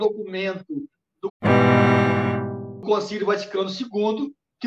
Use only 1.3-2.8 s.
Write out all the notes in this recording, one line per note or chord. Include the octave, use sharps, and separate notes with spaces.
G#2 B2 E3 G3